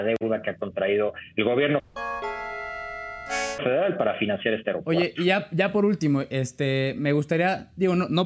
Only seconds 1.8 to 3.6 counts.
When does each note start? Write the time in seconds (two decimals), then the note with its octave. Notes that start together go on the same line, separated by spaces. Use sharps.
1.96 A#3 C#5 G#5 C#6
2.22 G#4 E5 F5 A5
3.29 A3 C#4 F#5